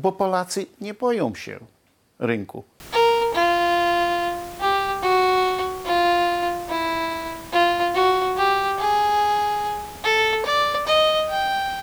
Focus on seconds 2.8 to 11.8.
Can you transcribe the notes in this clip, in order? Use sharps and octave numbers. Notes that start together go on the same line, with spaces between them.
A#4
F4
G4
F#4
F4
E4
F4
F#4
G4
G#4
A4
D5
D#5
G5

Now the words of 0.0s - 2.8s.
Bo Polacy nie boją się rynku,